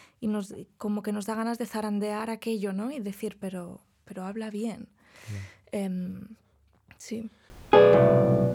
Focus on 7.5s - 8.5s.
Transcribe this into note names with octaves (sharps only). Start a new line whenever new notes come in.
B1 G#4 B4 D5
C2 A2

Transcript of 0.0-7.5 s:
y nos como que nos da ganas de zarandear aquello, ¿no? Y decir, pero, pero habla bien. Em, sí.